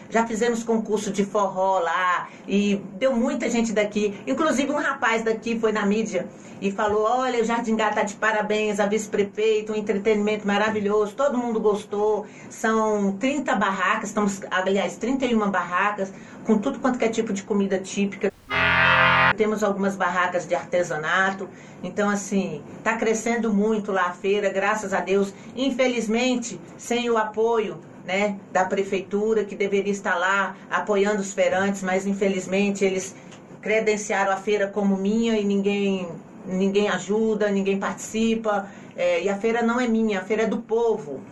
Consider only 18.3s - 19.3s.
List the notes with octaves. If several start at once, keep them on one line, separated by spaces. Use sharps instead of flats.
F2 C3 F3 G#4
C5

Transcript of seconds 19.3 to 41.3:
Temos algumas barracas de artesanato. Então, assim, está crescendo muito lá a feira, graças a Deus. Infelizmente, sem o apoio né, da prefeitura, que deveria estar lá apoiando os feirantes, mas infelizmente eles credenciaram a feira como minha e ninguém ninguém ajuda, ninguém participa. É, e a feira não é minha, a feira é do povo.